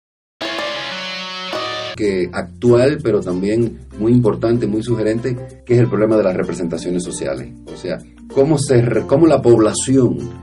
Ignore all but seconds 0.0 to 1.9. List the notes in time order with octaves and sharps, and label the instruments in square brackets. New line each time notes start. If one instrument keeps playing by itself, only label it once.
[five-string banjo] E3 C#5 [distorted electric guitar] C#4 F4
[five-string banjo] D5
[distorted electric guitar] F#3
[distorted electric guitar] A2 D5 [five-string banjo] F#4 D#5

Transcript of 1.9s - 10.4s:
que actual, pero también muy importante, muy sugerente, que es el problema de las representaciones sociales. O sea, cómo, se, cómo la población,